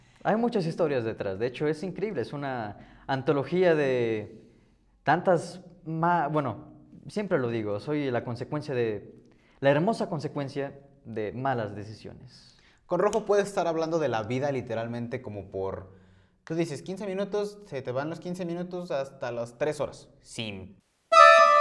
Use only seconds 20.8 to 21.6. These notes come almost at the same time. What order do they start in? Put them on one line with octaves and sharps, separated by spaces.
E5 D#6 D5